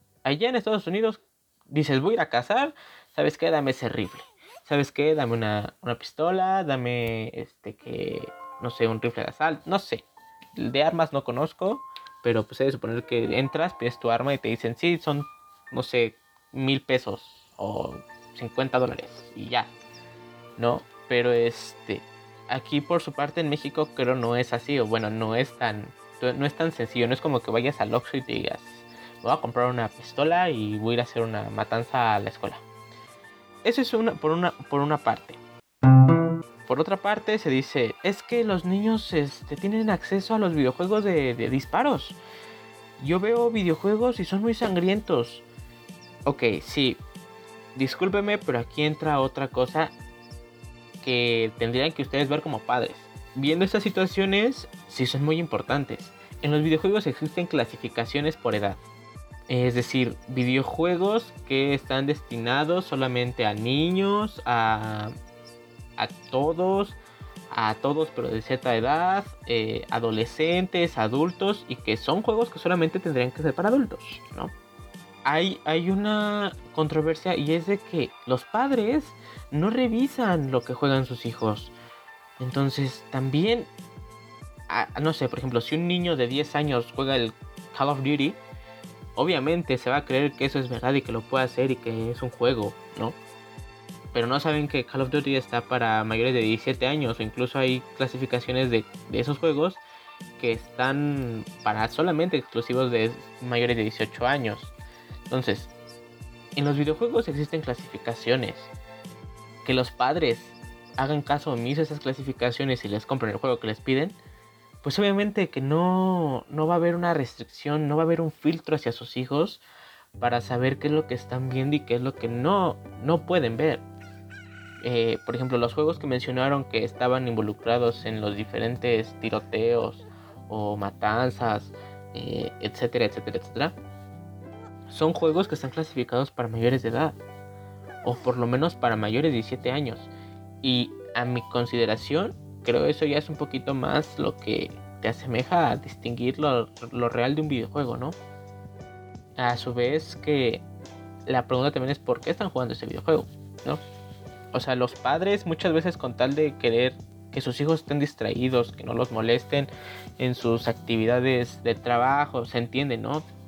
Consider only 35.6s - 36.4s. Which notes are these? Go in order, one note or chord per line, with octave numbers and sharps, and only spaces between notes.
C3
E3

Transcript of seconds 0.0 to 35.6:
allá en Estados Unidos dices, voy a ir a cazar. ¿Sabes qué? Dame ese rifle. ¿Sabes qué? Dame una, una pistola. Dame este que. No sé, un rifle de asalto. No sé. De armas no conozco. Pero pues se suponer que entras, pides tu arma y te dicen, sí, son, no sé, mil pesos. O 50 dólares y ya, ¿no? Pero este, aquí por su parte en México creo no es así, o bueno, no es tan, no es tan sencillo, no es como que vayas al Oxxo y te digas, voy a comprar una pistola y voy a ir a hacer una matanza a la escuela. Eso es una, por, una, por una parte.